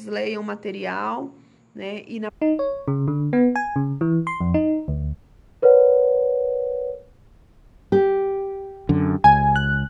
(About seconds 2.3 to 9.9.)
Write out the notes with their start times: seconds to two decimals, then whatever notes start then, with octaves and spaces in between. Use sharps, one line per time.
2.42 D#4
2.59 C#5
2.88 C#3
3.08 D3
3.33 B3
3.55 G#5
3.76 C#3
4.01 E3
4.27 C6
4.41 F2
4.54 D#4
4.88 D2
5.62 A#4 B4 C#5 D5 F#5
7.92 G4
8.89 F#2 D3
9.24 C#2 G#5
9.56 F#6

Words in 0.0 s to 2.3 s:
leiam o material, né? E na